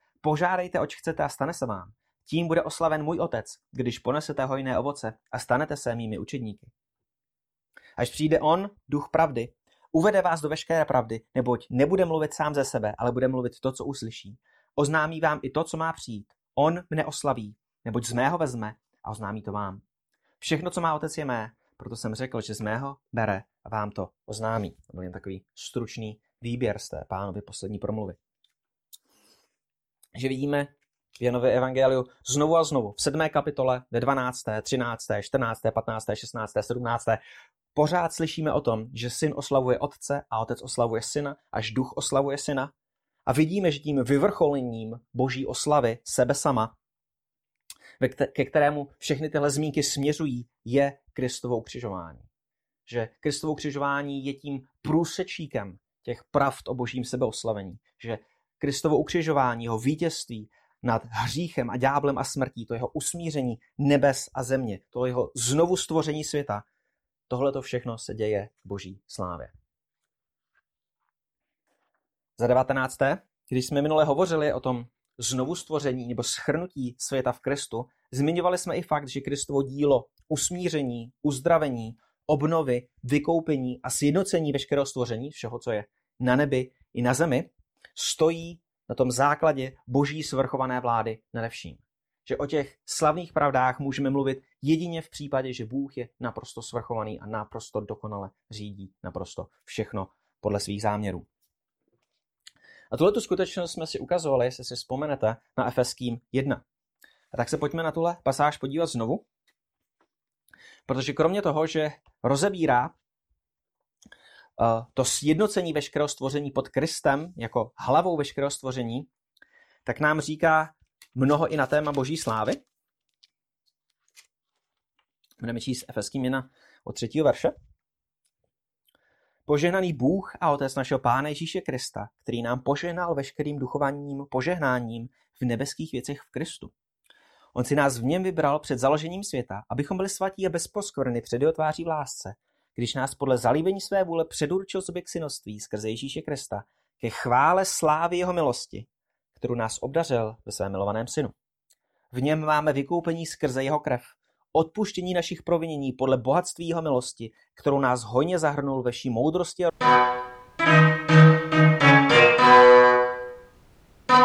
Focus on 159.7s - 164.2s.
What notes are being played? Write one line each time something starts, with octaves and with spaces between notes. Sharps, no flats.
B2 B3
E4
D#3 D#4
D#3 D#4
D#3 D#4
C#3 C#4
A#2 A#3
B2 B3
B3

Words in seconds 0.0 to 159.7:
požádejte, oč chcete a stane se vám. Tím bude oslaven můj otec, když ponesete hojné ovoce a stanete se mými učedníky. Až přijde on, duch pravdy, uvede vás do veškeré pravdy, neboť nebude mluvit sám ze sebe, ale bude mluvit to, co uslyší. Oznámí vám i to, co má přijít. On mne oslaví, neboť z mého vezme a oznámí to vám. Všechno, co má otec, je mé, proto jsem řekl, že z mého bere a vám to oznámí. To byl jen takový stručný výběr z té pánovy poslední promluvy. Že vidíme v Janově evangeliu znovu a znovu v 7. kapitole, ve 12., 13., 14., 15., 16., 17. Pořád slyšíme o tom, že syn oslavuje otce a otec oslavuje syna, až duch oslavuje syna. A vidíme, že tím vyvrcholením boží oslavy sebe sama, ke kterému všechny tyhle zmínky směřují, je Kristovo ukřižování. Že Kristovo ukřižování je tím průsečíkem těch pravd o božím sebeoslavení. Že Kristovo ukřižování, jeho vítězství nad hříchem a ďáblem a smrtí, to jeho usmíření nebes a země, to jeho znovu stvoření světa, tohle to všechno se děje v boží slávě. Za devatenácté, když jsme minule hovořili o tom znovu stvoření nebo schrnutí světa v Kristu, zmiňovali jsme i fakt, že Kristovo dílo usmíření, uzdravení, obnovy, vykoupení a sjednocení veškerého stvoření, všeho, co je na nebi i na zemi, stojí na tom základě boží svrchované vlády nade vším. Že o těch slavných pravdách můžeme mluvit jedině v případě, že Bůh je naprosto svrchovaný a naprosto dokonale řídí naprosto všechno podle svých záměrů. A tuhle skutečnost jsme si ukazovali, jestli si vzpomenete, na Efeským 1. A tak se pojďme na tuhle pasáž podívat znovu, protože kromě toho, že rozebírá uh, to sjednocení veškerého stvoření pod Kristem jako hlavou veškerého stvoření, tak nám říká mnoho i na téma boží slávy. Budeme číst Efeským 1 od třetího verše. Požehnaný Bůh a Otec našeho Pána Ježíše Krista, který nám požehnal veškerým duchovaním požehnáním v nebeských věcech v Kristu. On si nás v něm vybral před založením světa, abychom byli svatí a bezposkvrny před jeho tváří v lásce, když nás podle zalíbení své vůle předurčil sobě k synoství skrze Ježíše Krista, ke chvále slávy jeho milosti, kterou nás obdařil ve svém milovaném synu. V něm máme vykoupení skrze jeho krev, odpuštění našich provinění podle bohatství jeho milosti, kterou nás hojně zahrnul ve vší moudrosti a